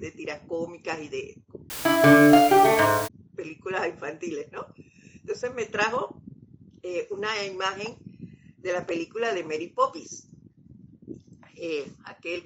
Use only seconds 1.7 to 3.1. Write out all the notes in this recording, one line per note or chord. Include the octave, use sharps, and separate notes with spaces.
E4
D3
F5
G4
A3
G#2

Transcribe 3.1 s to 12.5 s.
películas infantiles, ¿no? Entonces me trajo eh, una imagen de la película de Mary Poppins. Eh, aquel